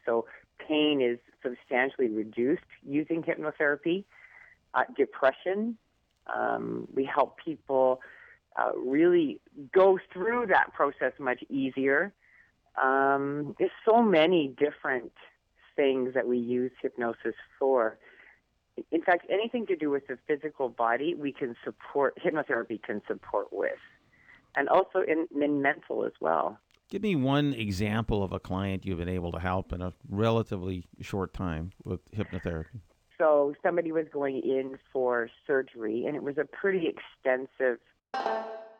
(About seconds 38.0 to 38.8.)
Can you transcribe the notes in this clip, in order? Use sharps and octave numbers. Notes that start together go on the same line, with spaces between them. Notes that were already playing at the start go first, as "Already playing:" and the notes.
C4
F3
A3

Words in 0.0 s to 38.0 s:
So pain is substantially reduced using hypnotherapy. Uh, depression, um, we help people uh, really go through that process much easier. Um, there's so many different things that we use hypnosis for. In fact, anything to do with the physical body, we can support, hypnotherapy can support with. And also in, in mental as well. Give me one example of a client you've been able to help in a relatively short time with hypnotherapy. So, somebody was going in for surgery, and it was a pretty extensive